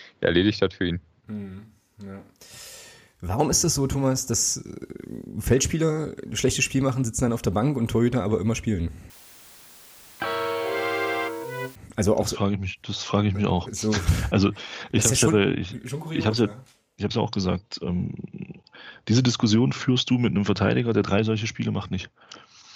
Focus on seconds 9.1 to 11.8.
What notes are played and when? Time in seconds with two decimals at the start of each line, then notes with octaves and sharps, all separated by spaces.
10.22 E4 A#4 C#5 E5 G5
10.62 G4 C5 F5
11.42 C3 B4